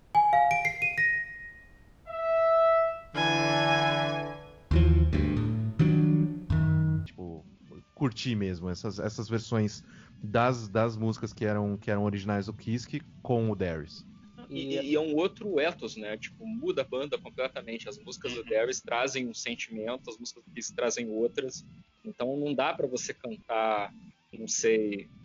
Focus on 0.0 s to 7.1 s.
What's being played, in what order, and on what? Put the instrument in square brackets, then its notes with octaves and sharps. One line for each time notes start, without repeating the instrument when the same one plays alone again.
[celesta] G#5
F5
D7
C7
D#7
A#6
[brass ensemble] E5
[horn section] D3 E3 [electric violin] G#5
[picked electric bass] D#2 E3 F3
D2 G2
A2
D#3 F3 F#3 D4
F#2 D#3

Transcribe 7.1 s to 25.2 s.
Tipo, curtir mesmo essas, essas versões das, das músicas que eram, que eram originais do Kiske com o Darius. E, e, é um outro ethos, né? Tipo, muda a banda completamente. As músicas do Darius trazem um sentimento, as músicas do Kiss trazem outras. Então não dá para você cantar, não sei,